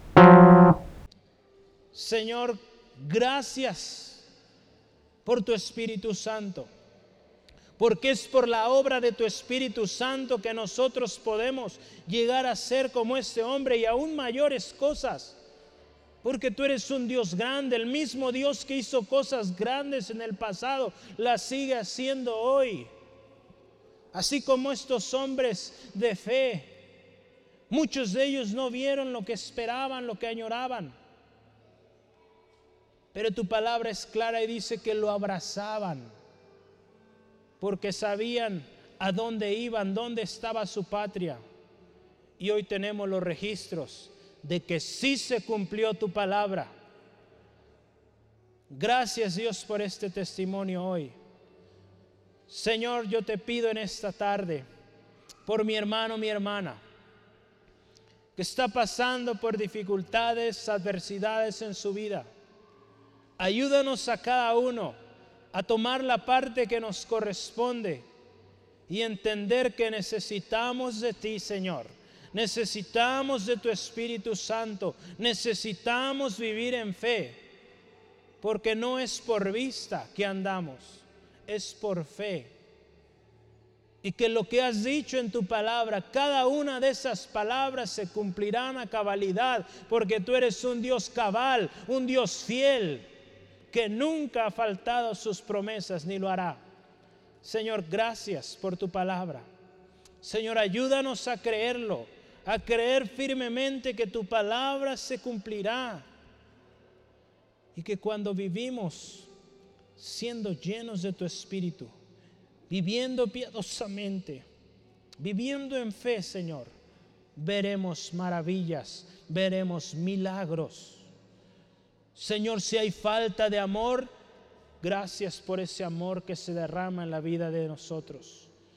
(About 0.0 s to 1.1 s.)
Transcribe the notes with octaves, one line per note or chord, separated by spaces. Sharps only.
F3 F#3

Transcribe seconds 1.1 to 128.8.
Señor, gracias por tu Espíritu Santo. Porque es por la obra de tu Espíritu Santo que nosotros podemos llegar a ser como este hombre y aún mayores cosas. Porque tú eres un Dios grande, el mismo Dios que hizo cosas grandes en el pasado, las sigue haciendo hoy. Así como estos hombres de fe, muchos de ellos no vieron lo que esperaban, lo que añoraban pero tu palabra es clara y dice que lo abrazaban, porque sabían a dónde iban, dónde estaba su patria. Y hoy tenemos los registros de que sí se cumplió tu palabra. Gracias Dios por este testimonio hoy. Señor, yo te pido en esta tarde por mi hermano, mi hermana, que está pasando por dificultades, adversidades en su vida Ayúdanos a cada uno a tomar la parte que nos corresponde y entender que necesitamos de ti, Señor. Necesitamos de tu Espíritu Santo. Necesitamos vivir en fe. Porque no es por vista que andamos, es por fe. Y que lo que has dicho en tu palabra, cada una de esas palabras se cumplirán a cabalidad, porque tú eres un Dios cabal, un Dios fiel que nunca ha faltado sus promesas ni lo hará. Señor, gracias por tu palabra. Señor, ayúdanos a creerlo, a creer firmemente que tu palabra se cumplirá y que cuando vivimos siendo llenos de tu espíritu, viviendo piadosamente, viviendo en fe, Señor, veremos maravillas, veremos milagros Señor, si hay falta de amor, gracias por ese amor que se derrama en la vida de nosotros.